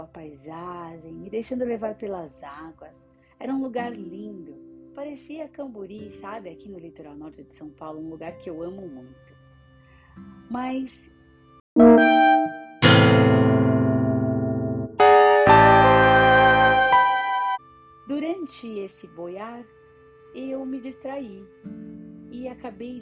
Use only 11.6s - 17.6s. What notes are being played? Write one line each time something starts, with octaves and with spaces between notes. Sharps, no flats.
A#3 D#4 E5
G5
E2 A2 C3 G#4 F5 C6
G#4 D5 F#5 A#5
A1 G4 G5 A5
C5
B5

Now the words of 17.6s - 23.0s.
durante esse boiar, eu me distraí e acabei